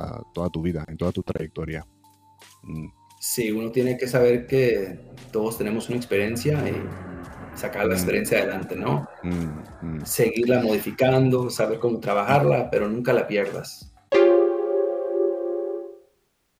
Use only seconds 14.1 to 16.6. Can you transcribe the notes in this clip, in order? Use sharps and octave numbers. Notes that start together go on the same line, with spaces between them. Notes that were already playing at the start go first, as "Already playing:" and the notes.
F4 G4 G#4 C5 C#5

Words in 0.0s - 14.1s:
toda tu vida, en toda tu trayectoria. Mm. Sí, uno tiene que saber que todos tenemos una experiencia y sacar la mm. experiencia adelante, ¿no? Mm, Seguirla modificando, saber cómo trabajarla, pero nunca la pierdas.